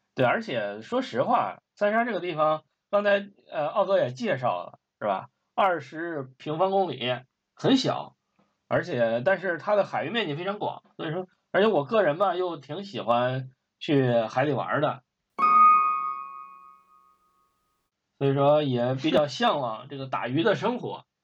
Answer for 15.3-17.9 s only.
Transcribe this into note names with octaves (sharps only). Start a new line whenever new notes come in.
C#6 D#6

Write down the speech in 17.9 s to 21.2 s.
所以说也比较 向往这个打鱼的生活。